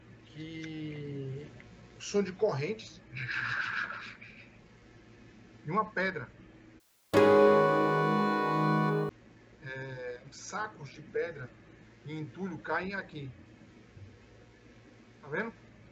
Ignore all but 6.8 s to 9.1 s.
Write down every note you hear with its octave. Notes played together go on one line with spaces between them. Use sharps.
D#3 G#3 C#4 F#4 G#4 B4 D5